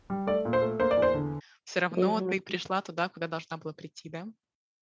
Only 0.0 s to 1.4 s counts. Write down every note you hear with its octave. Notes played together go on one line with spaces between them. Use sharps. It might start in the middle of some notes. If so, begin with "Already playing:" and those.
G3
A3 D5
A#2
C5
A3
A#3 C5
D5
E2
C5
D3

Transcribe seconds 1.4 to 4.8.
все равно mm-hmm. ты пришла туда, куда должна была прийти, да?